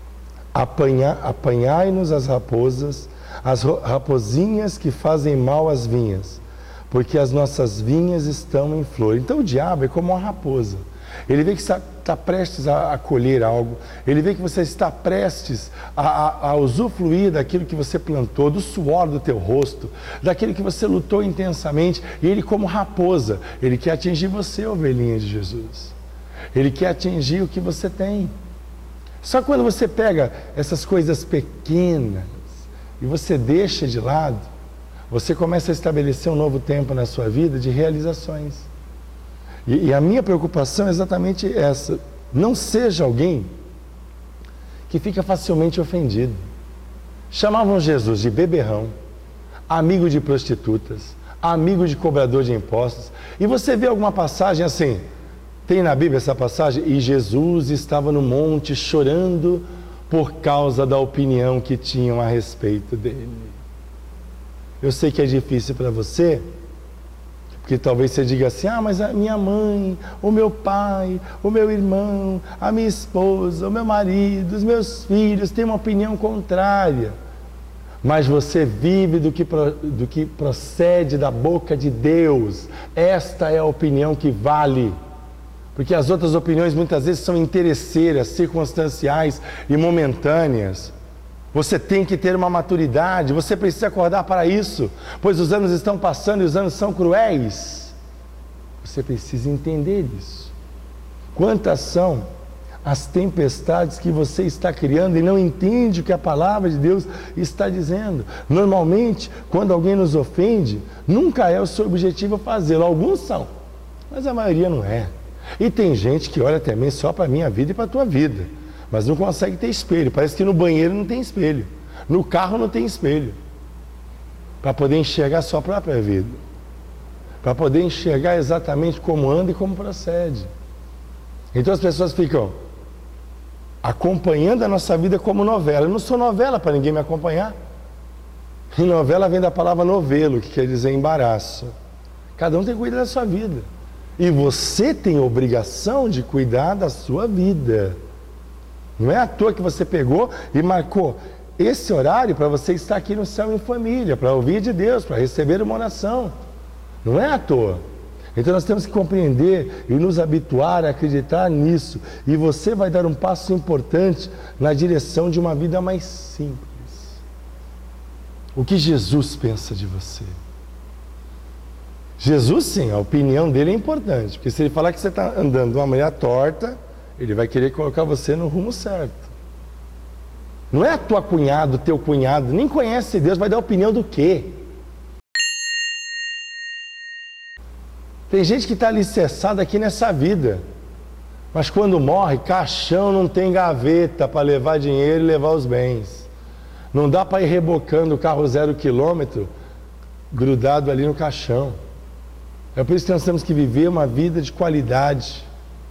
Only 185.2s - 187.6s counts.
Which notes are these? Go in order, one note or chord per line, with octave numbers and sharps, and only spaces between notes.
A#6 F7